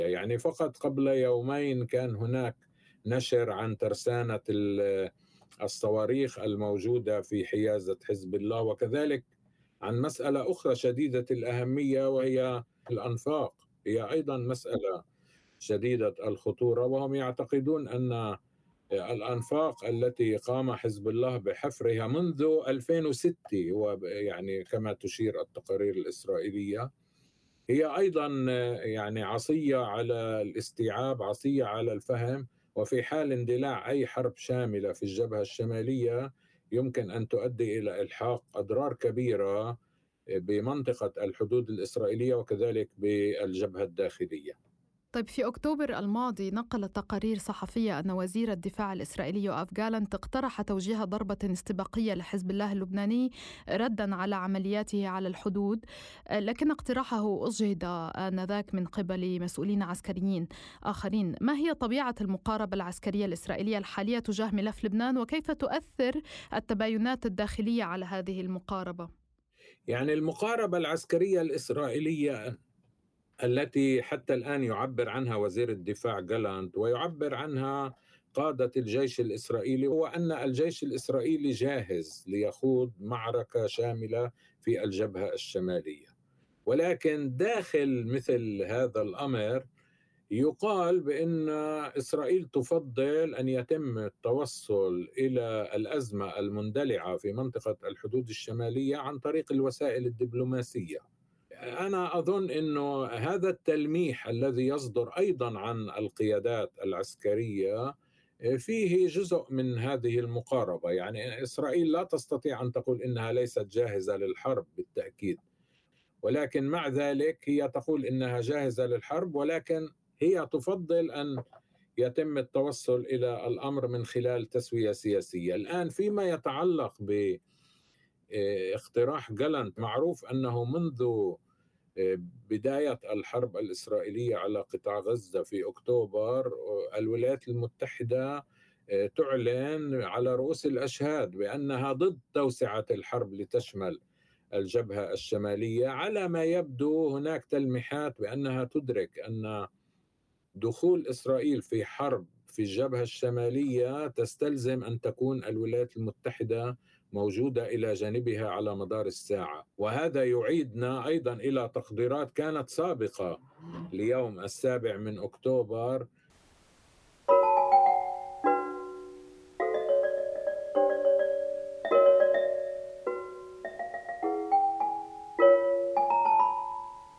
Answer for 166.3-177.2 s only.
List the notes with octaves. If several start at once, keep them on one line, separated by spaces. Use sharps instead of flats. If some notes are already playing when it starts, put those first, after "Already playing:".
F#4 A#4 C#5 B5
A5
G#5
G5
F#5
D4 F#4 B4
F#4 A4 C5 F5
D#5
C#5
D5
D#5
D#5
D5
D4 G4 C5 C#5
D5
C#5
D5
E5
F#4 A#4 C#5 D#5
C#5
D5
E5
F#4 B4
E5
F5
F5
F5
E4 G#4 B4 F#5
G5
G#5
F4 A#4 C#5
G#5
A#5
A5
B5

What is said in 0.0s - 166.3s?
يعني فقط قبل يومين كان هناك نشر عن ترسانة الصواريخ الموجودة في حيازة حزب الله وكذلك عن مسألة أخرى شديدة الأهمية وهي الأنفاق. هي أيضا مسألة شديدة الخطورة وهم يعتقدون أن الأنفاق التي قام حزب الله بحفرها منذ 2006 ويعني كما تشير التقارير الإسرائيلية هي أيضا يعني عصية على الاستيعاب عصية على الفهم وفي حال اندلاع أي حرب شاملة في الجبهة الشمالية يمكن أن تؤدي إلى إلحاق أضرار كبيرة بمنطقة الحدود الإسرائيلية وكذلك بالجبهة الداخلية. طيب في أكتوبر الماضي نقلت تقارير صحفية أن وزير الدفاع الإسرائيلي يوآف جالنت اقترح توجيه ضربة استباقية لحزب الله اللبناني ردا على عملياته على الحدود لكن اقتراحه أجهد آنذاك من قبل مسؤولين عسكريين آخرين ما هي طبيعة المقاربة العسكرية الإسرائيلية الحالية تجاه ملف لبنان وكيف تؤثر التباينات الداخلية على هذه المقاربة؟ يعني المقاربة العسكرية الإسرائيلية التي حتى الآن يعبر عنها وزير الدفاع جالانت ويعبر عنها قادة الجيش الإسرائيلي هو أن الجيش الإسرائيلي جاهز ليخوض معركة شاملة في الجبهة الشمالية. ولكن داخل مثل هذا الأمر يقال بأن إسرائيل تفضل أن يتم التوصل إلى الأزمة المندلعة في منطقة الحدود الشمالية عن طريق الوسائل الدبلوماسية. أنا أظن إنه هذا التلميح الذي يصدر أيضا عن القيادات العسكرية فيه جزء من هذه المقاربة. يعني إسرائيل لا تستطيع أن تقول إنها ليست جاهزة للحرب بالتأكيد. ولكن مع ذلك هي تقول إنها جاهزة للحرب ولكن هي تفضل أن يتم التوصل إلى الأمر من خلال تسوية سياسية. الآن فيما يتعلق ب اقتراح جالنت معروف أنه منذ بداية الحرب الإسرائيلية على قطاع غزة في أكتوبر الولايات المتحدة آه، تعلن على رؤوس الأشهاد بأنها ضد توسعة الحرب لتشمل الجبهة الشمالية. على ما يبدو هناك تلميحات بأنها تدرك أن دخول إسرائيل في حرب في الجبهة الشمالية تستلزم أن تكون الولايات المتحدة موجودة إلى جانبها على مدار الساعة. وهذا يعيدنا أيضا إلى تقديرات كانت سابقة. ليوم السابع من أكتوبر